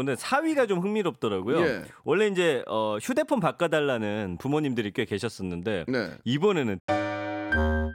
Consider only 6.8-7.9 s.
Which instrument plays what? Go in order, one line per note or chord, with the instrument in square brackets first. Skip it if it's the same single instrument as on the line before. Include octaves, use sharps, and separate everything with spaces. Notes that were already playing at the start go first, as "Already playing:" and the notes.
[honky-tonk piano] G#2 D5 F#5
[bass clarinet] D#2 [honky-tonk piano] G6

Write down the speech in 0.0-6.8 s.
근데 4위가 좀 흥미롭더라고요. 예. 원래 이제 어, 휴대폰 바꿔달라는 부모님들이 꽤 계셨었는데 네. 이번에는